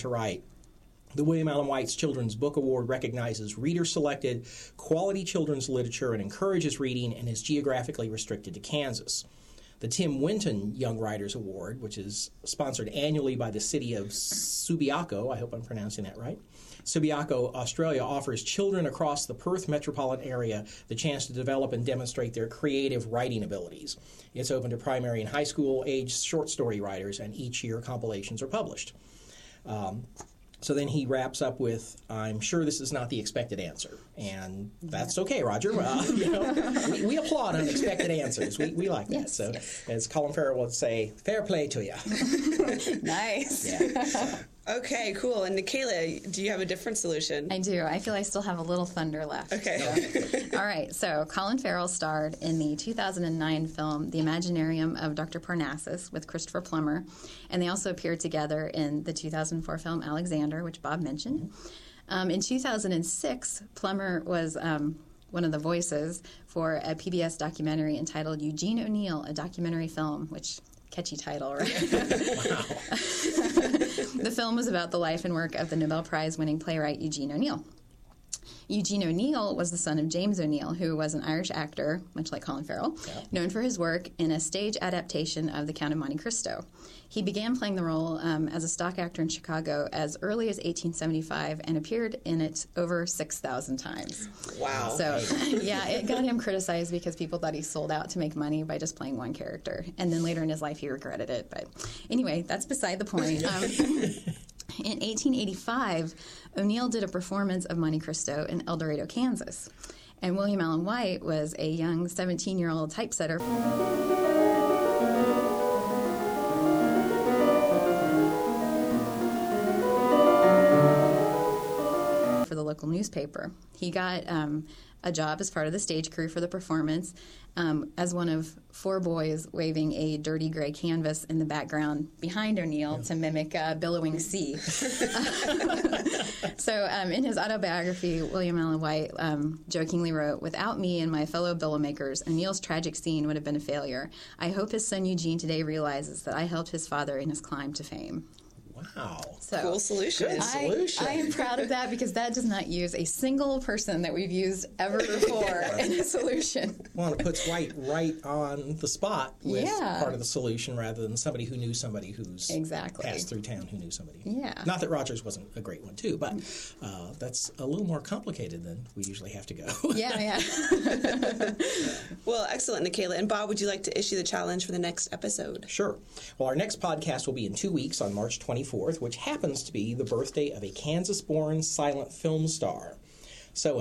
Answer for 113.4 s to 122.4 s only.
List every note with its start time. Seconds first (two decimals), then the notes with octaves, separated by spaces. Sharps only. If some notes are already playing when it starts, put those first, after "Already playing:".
Already playing: B2 A#4
113.49 A#3
113.64 D4
113.79 F#4
113.94 D4
114.10 F#4
114.24 D#4
114.39 G#4
114.54 D4
114.70 F#4
114.85 A#4
115.00 A#3
115.15 B3
115.29 D4
115.44 G#4
115.60 B4
115.75 G#3
115.90 B3
116.05 F4
116.20 G#4
116.36 D4
116.50 D#3
116.66 F4
116.80 A#3
116.95 F#4
117.10 A#4
117.26 B3
117.40 D4
117.56 D4
117.71 F3
117.86 F4
118.01 D#3
118.16 G#4
118.31 B4
118.46 A#3
118.61 D#4
118.76 B3
118.91 A#2
119.07 A#3
119.21 F4
119.36 F4
119.52 G#3
119.67 F#4
119.81 B4
119.97 B3
120.11 D4
120.26 F4
120.42 F#3
120.57 D4
120.72 D3
120.87 D#4
121.02 D#3
121.17 G#4
121.32 B4
121.47 G#4
121.62 B4
121.78 D4
121.93 F4
122.08 D4
122.23 B2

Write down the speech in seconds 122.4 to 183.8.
for the local newspaper. He got um, a job as part of the stage crew for the performance um, as one of four boys waving a dirty gray canvas in the background behind O'Neill yeah. to mimic a billowing sea. so, um, in his autobiography, William Allen White um, jokingly wrote, Without me and my fellow billowmakers, O'Neill's tragic scene would have been a failure. I hope his son Eugene today realizes that I helped his father in his climb to fame. Wow. So, cool solution. Good solution. I, I, am proud of that because that does not use a single person that we've used ever before in a solution. Well, it puts right right on the spot with yeah. part of the solution rather than somebody who knew somebody who's exactly passed through town who knew somebody. Yeah. Not that Rogers wasn't a great one too, but uh, that's a little more complicated than we usually have to go. yeah, yeah. well, excellent, Nikayla. And Bob, would you like to issue the challenge for the next episode? Sure. Well, our next podcast will be in two weeks on March 24th, which happens to be the birthday of a Kansas born silent film star. So,